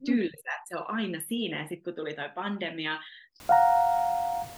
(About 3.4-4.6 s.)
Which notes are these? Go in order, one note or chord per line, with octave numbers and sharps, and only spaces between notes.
F5 F#5 A#5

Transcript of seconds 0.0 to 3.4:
tylsä, että se on aina siinä. Ja sitten kun tuli toi pandemia,